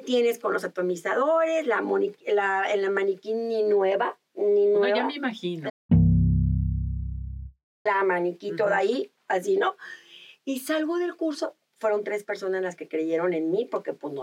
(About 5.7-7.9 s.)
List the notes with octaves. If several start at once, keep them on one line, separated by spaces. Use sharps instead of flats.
C2 G2 E3 A#3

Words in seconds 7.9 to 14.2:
la maniquí Ujú. toda ahí, así, ¿no? Y salgo del curso, fueron tres personas las que creyeron en mí porque pues no